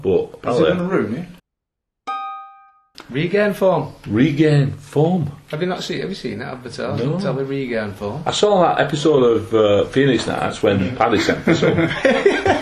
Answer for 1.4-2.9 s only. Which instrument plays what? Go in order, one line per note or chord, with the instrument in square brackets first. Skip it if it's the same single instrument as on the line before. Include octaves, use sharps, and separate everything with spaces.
[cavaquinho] G5 D#6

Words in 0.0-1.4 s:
But Is it apparently, in the Rooney?